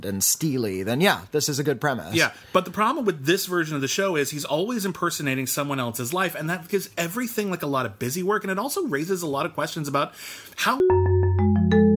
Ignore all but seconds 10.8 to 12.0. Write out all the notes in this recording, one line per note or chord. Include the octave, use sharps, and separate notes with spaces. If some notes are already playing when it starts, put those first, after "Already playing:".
Already playing: F#4
F#2
F#2
F#2
G#3
F3
G#3 A4